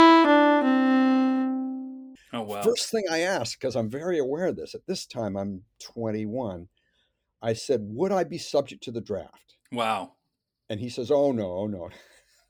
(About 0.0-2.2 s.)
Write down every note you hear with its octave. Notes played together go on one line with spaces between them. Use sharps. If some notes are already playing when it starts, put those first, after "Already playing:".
Already playing: E4
D4
C4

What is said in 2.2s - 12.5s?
Oh wow! First thing I asked because I'm very aware of this. At this time I'm 21. I said, "Would I be subject to the draft?" Wow! And he says, "Oh no, oh no."